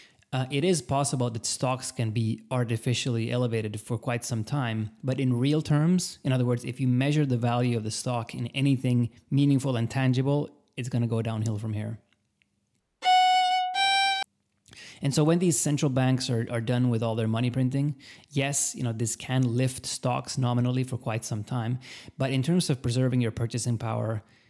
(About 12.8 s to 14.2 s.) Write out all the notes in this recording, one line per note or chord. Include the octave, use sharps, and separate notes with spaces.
F#5
G5